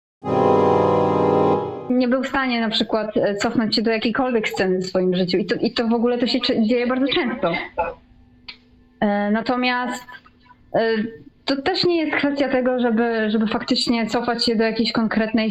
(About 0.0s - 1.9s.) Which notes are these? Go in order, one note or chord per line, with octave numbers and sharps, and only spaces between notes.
G2 B2 D#3 G3 C4 G#4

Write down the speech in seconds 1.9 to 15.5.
nie, był w stanie na przykład e, cofnąć się do jakiejkolwiek sceny w swoim życiu i to, i to w ogóle to się dzieje bardzo często. E, natomiast to też nie jest kwestia tego, żeby, żeby faktycznie cofać się do jakiejś konkretnej